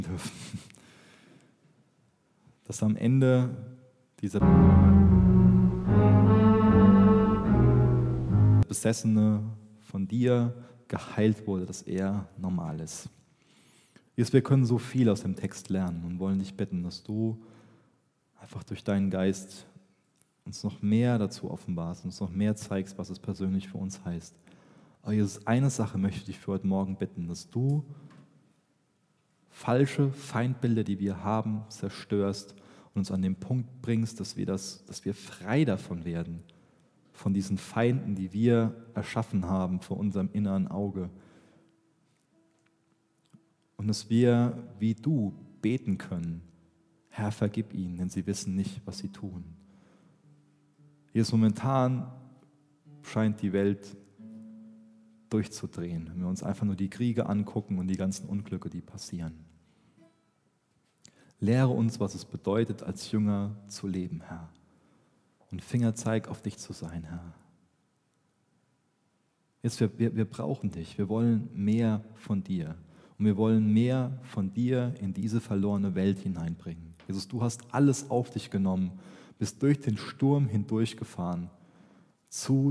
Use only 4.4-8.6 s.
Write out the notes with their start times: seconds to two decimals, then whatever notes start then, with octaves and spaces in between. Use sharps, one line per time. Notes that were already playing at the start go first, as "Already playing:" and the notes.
Already playing: F1 D#2 C#3 G3
5.05 A#1 A#2 F#3
5.85 G#1 G2 G#3
6.25 A3
6.65 G1 G2
7.45 C2 B2 G#3
8.25 G#1 G#2